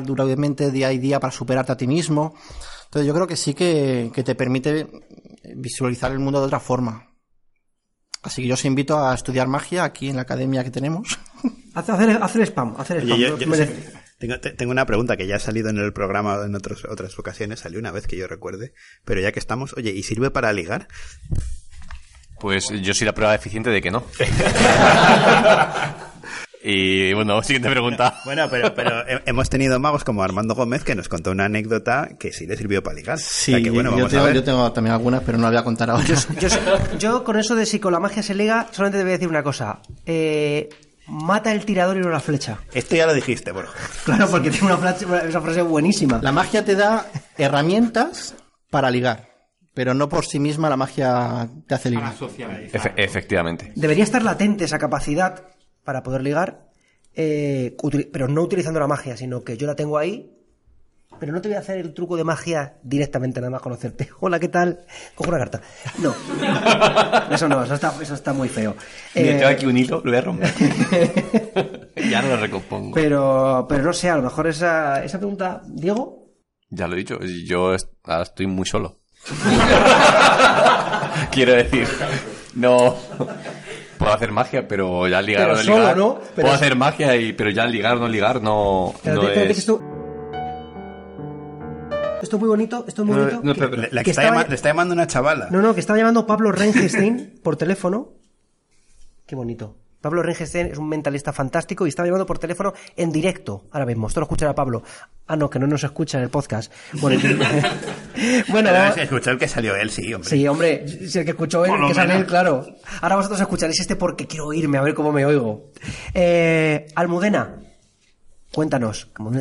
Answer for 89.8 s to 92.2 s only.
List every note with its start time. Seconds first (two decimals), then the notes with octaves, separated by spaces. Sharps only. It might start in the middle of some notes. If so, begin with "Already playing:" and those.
Already playing: D3 F#3 A3
89.91 D#2
90.33 D#2 F#5
90.75 G3
91.18 D3
91.61 D#2
91.91 D5
92.03 D#5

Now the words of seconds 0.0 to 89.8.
duramente día a día para superarte a ti mismo. Entonces yo creo que sí que, que te permite visualizar el mundo de otra forma. Así que yo os invito a estudiar magia aquí en la academia que tenemos. Hacer, hacer, hacer spam, hacer spam. yo- yo- tengo, te- tengo una pregunta que ya ha salido en el programa en otros, otras ocasiones, salió una vez que yo recuerde, pero ya que estamos, oye, ¿y sirve para ligar? Pues yo soy la prueba eficiente de que no. y bueno, siguiente pregunta. Bueno, pero, pero he- hemos tenido magos como Armando Gómez que nos contó una anécdota que sí le sirvió para ligar. Sí, O sea que, bueno, yo, vamos tengo, a ver. yo tengo también algunas, pero no las voy a contar ahora. Yo, yo, yo con eso de si con la magia se liga, solamente te voy a decir una cosa. Eh, mata el tirador y no la flecha. Esto ya lo dijiste, Borja. Claro, porque tiene una frase, esa frase buenísima. La magia te da herramientas para ligar, pero no por sí misma la magia te hace ligar. Efe- efectivamente. Debería estar latente esa capacidad para poder ligar, eh, pero no utilizando la magia, sino que yo la tengo ahí, pero no te voy a hacer el truco de magia directamente, nada más conocerte. Hola, ¿qué tal? Cojo una carta. No. Eso no, eso está, eso está muy feo. Mira, Eh, tengo aquí un hilo, lo voy a romper. ya no lo recompongo. pero, pero no sé, a lo mejor esa, esa pregunta, Diego, Ya lo he dicho, yo ahora estoy muy solo. Quiero decir, no puedo hacer magia, pero ya ligar Pero o no solo, ligar. ¿no? Pero puedo es- hacer magia y pero ya ligar o no ligar no, Pero no te- es. esto,